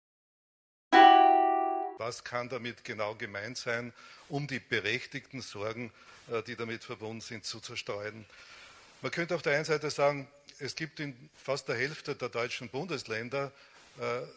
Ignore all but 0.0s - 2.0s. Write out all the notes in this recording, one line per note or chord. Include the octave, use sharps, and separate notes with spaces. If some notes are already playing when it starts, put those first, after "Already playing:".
E4 F#4 G4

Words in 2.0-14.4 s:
Was kann damit genau gemeint sein, um die berechtigten Sorgen, die damit verbunden sind, zu zerstreuen? Man könnte auf der einen Seite sagen, es gibt in fast der Hälfte der deutschen Bundesländer äh,